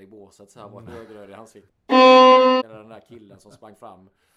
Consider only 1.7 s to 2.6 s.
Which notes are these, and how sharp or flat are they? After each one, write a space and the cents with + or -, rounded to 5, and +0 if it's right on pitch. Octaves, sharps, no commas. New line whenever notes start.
C4 -35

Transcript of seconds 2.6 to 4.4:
Eller den där killen som sprang fram